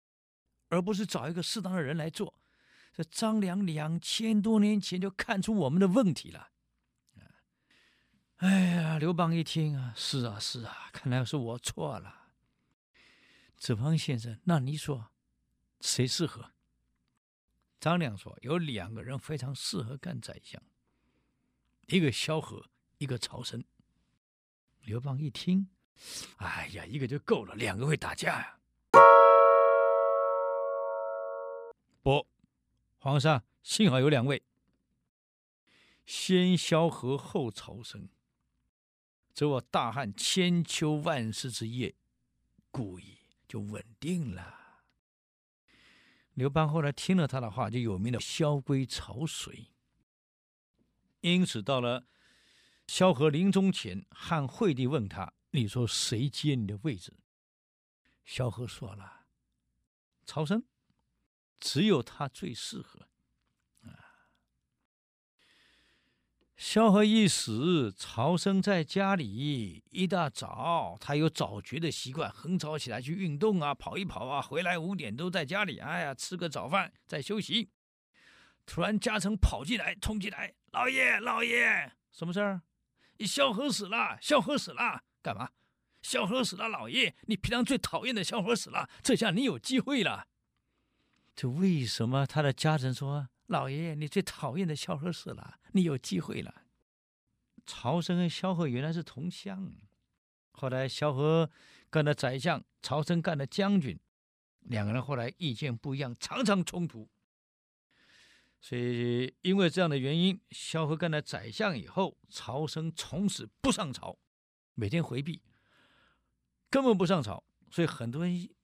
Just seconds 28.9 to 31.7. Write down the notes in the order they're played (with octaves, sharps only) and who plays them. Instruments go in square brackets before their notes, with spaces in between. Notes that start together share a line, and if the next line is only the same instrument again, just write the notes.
[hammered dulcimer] A#4 C#5 E5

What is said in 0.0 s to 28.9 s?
而不是找一个适当的人来做？这张良两千多年前就看出我们的问题了。哎呀，刘邦一听啊，是啊是啊，看来是我错了。子房先生，那你说谁适合？张良说有两个人非常适合干宰相。一个萧何，一个曹参。刘邦一听，哎呀，一个就够了，两个会打架呀？